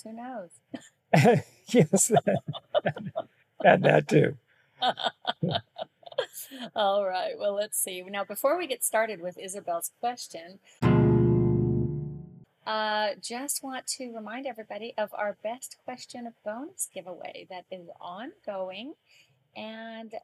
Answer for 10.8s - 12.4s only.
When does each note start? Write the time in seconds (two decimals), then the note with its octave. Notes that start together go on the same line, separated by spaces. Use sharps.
10.82 D2 B2 F3 G#3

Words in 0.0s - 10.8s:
Who knows? yes, and that too. All right. Well, let's see. Now, before we get started with Isabel's question,